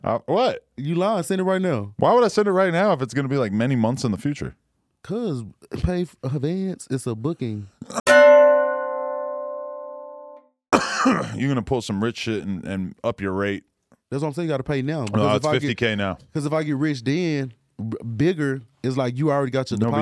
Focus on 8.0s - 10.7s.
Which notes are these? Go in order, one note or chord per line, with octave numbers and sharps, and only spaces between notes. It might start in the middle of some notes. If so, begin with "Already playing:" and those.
C4 D4 F#5